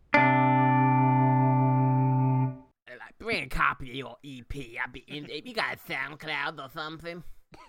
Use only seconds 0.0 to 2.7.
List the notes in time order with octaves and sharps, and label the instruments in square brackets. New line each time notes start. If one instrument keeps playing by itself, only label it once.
[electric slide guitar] C3 D4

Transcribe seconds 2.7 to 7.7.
uh, like bring a copy of your EP. I'll be in. If you got SoundCloud or something.